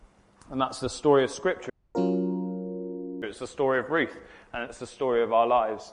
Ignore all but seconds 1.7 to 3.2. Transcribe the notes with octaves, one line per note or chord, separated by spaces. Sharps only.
F#3 C#4 F4 A#4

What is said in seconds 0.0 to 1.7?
And that's the story of Scripture.